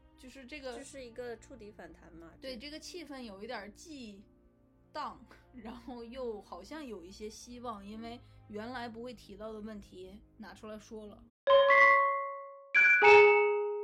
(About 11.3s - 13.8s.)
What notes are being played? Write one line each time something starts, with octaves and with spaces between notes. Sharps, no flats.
C#5 C6
C#6 B6 C7
F#6 G#6 D7
G#4 G#5 A#5 C#7 E7